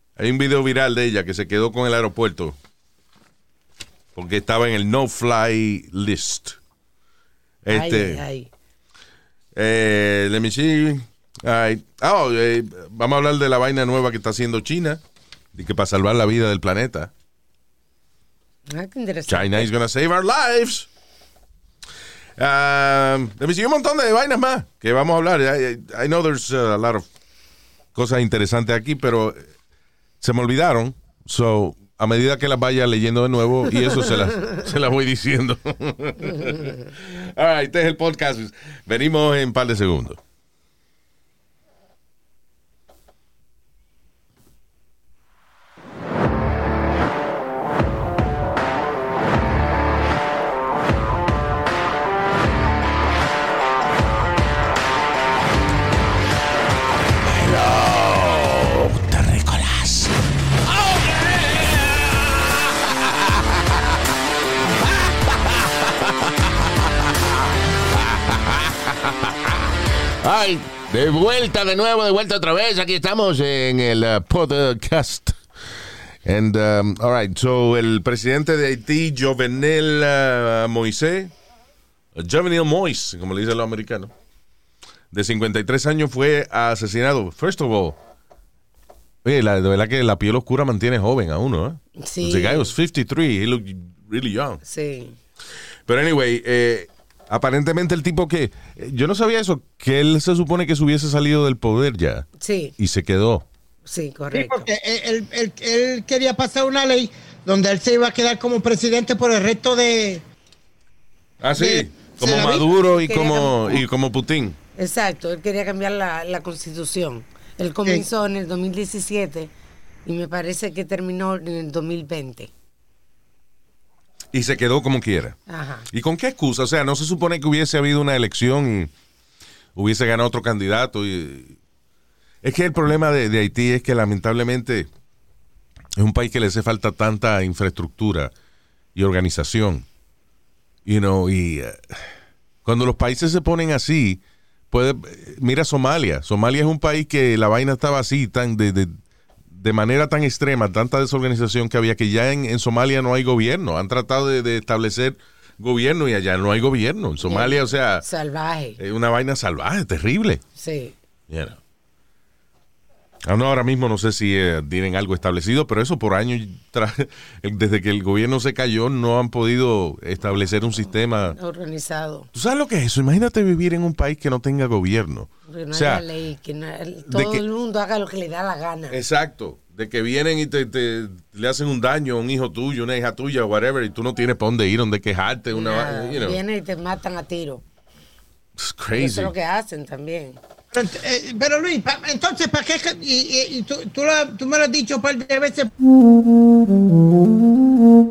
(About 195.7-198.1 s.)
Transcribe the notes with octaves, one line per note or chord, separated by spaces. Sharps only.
C4
A#3
A#3
G3
E3
F3
A3
A#3
C4
A#3